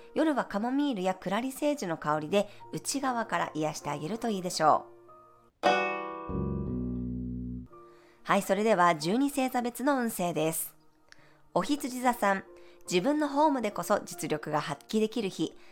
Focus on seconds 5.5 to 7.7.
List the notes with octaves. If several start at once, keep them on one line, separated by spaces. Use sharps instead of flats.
E3 G3 F#4
C#2 F#2
B1